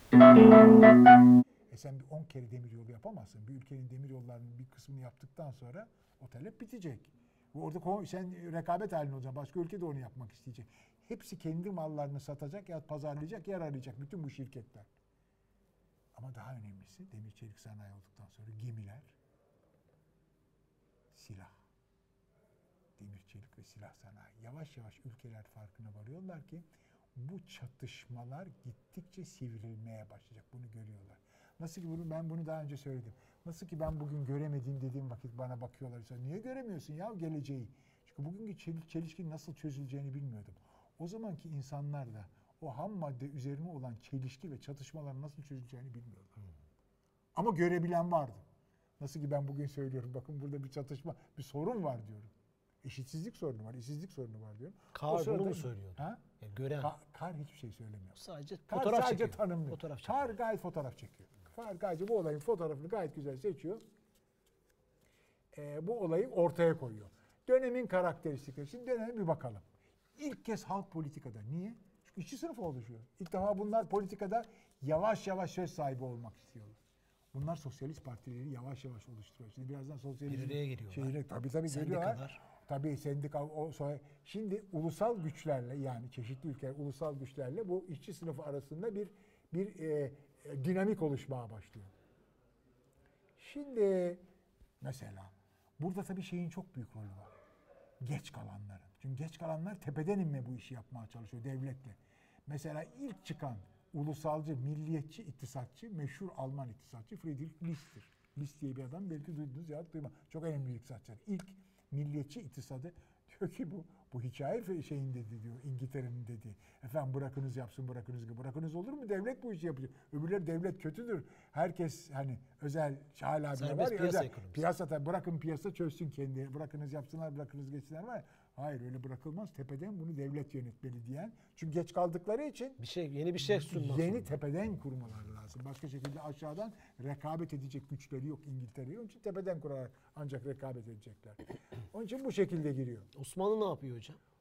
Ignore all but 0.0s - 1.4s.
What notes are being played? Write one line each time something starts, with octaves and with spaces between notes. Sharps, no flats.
B2
E5
A3
E5
B2
B2 E5
B2 F#5